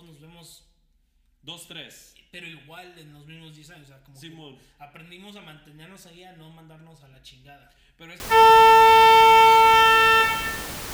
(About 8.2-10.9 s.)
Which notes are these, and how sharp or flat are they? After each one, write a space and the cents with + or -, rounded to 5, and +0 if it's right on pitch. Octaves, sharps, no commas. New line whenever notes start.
A4 +30